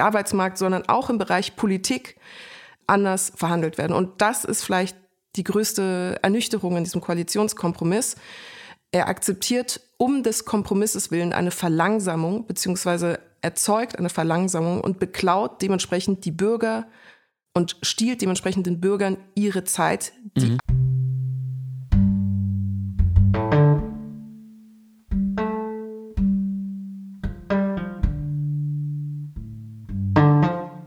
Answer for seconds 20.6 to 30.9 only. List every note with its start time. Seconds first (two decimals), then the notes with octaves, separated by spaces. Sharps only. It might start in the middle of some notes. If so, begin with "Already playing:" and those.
20.69 C3
21.92 G2
22.99 F2
23.16 G2
23.34 A2
23.51 D3
23.78 A3
25.11 G3
25.37 A3
26.17 G3
27.23 F3
27.50 G3
27.77 F3
28.03 D3
29.36 A2
29.89 G2
30.16 D3
30.42 F3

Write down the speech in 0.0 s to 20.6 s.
Arbeitsmarkt, sondern auch im Bereich Politik anders verhandelt werden. Und das ist vielleicht die größte Ernüchterung in diesem Koalitionskompromiss. Er akzeptiert um des Kompromisses willen eine Verlangsamung beziehungsweise erzeugt eine Verlangsamung und beklaut dementsprechend die Bürger und stiehlt dementsprechend den Bürgern ihre Zeit, die mhm.